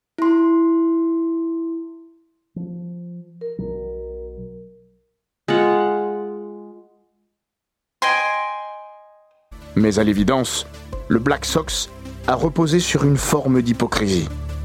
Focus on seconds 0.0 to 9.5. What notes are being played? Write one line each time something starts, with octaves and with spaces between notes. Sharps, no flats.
E4 C6
F3
A#4
B1 B2 F#3
G#3 F4 F#5
D#5 G5 G#5 C6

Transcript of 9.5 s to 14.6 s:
Mais à l'évidence, le Black Sox a reposé sur une forme d'hypocrisie.